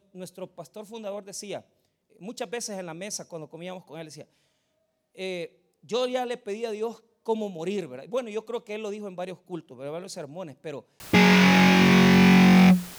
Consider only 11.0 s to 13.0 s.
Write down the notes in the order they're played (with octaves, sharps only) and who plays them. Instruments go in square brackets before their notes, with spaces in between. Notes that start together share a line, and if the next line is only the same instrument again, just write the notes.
[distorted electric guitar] F#3 G#4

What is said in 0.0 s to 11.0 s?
nuestro pastor fundador decía, muchas veces en la mesa cuando comíamos con él decía, eh, yo ya le pedí a Dios cómo morir, ¿verdad? Bueno, yo creo que él lo dijo en varios cultos, en varios sermones, pero,